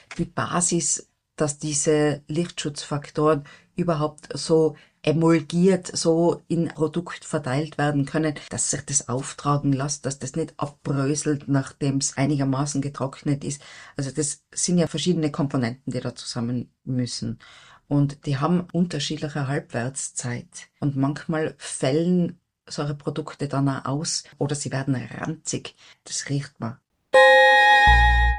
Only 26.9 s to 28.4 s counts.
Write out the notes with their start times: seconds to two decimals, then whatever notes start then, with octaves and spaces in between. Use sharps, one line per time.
27.14 C5 G#5 A#6
27.87 A#1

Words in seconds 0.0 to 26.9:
die Basis, dass diese Lichtschutzfaktoren überhaupt so emulgiert, so in Produkt verteilt werden können, dass sich das auftragen lässt, dass das nicht abbröselt, nachdem es einigermaßen getrocknet ist. Also das sind ja verschiedene Komponenten, die da zusammen müssen. Und die haben unterschiedliche Halbwertszeit. Und manchmal fällen solche Produkte dann auch aus oder sie werden ranzig. Das riecht man.